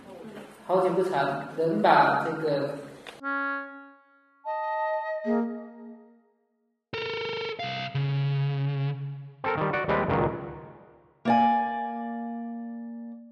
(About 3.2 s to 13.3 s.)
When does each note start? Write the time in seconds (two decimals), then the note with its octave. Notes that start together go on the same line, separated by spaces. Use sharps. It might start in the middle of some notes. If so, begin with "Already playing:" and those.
3.23 C#4
4.45 D#5 A5
5.25 A#3 G#4
6.94 A4 A#4
7.59 C2 F5
7.95 C#3
9.44 C4 A4 A#4
9.57 D#3 G3
9.73 F#4 D5 F#5
9.88 D#2 G3 G#3 C4 B4
10.08 C#2 A#2 D#3 F#3
11.25 A#3 D5 G#5